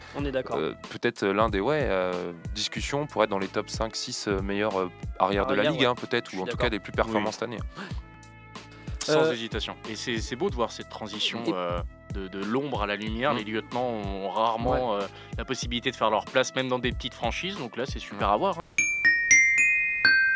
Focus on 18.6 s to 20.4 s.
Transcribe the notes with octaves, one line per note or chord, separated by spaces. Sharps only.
D7
A#6
C7
D#7
G6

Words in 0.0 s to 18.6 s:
On est d'accord. peut-être l'un des ouais, discussions pour être dans les top 5-6 euh, meilleurs arrières de la ligue, ouais. hein, peut-être, ou en tout cas des plus performants cette année. Sans Euh, hésitation. Et c'est beau de voir cette transition euh, de, de l'ombre à la lumière. Mm. Les lieutenants ont rarement euh, la possibilité de faire leur place, même dans des petites franchises. Donc là, c'est super à voir.